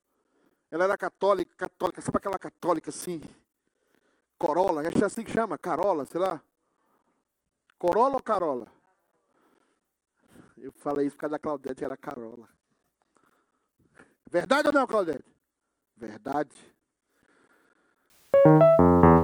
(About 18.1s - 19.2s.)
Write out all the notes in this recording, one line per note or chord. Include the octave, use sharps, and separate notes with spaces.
C#5
D#3
E5
F2
E2